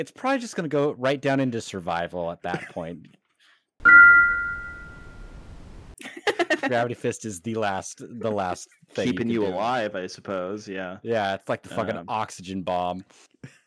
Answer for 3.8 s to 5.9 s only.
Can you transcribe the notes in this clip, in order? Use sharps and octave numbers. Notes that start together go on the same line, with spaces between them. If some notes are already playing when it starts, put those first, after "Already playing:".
F6 F#6 B6